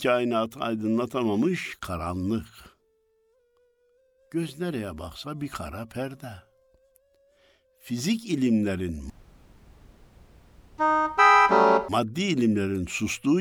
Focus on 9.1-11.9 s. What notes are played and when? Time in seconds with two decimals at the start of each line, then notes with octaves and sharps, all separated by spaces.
10.79 D#4
11.18 G#4 G5 B5 E6
11.50 F#3 G3 A3 C#4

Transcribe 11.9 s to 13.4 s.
maddi ilimlerin sustuğu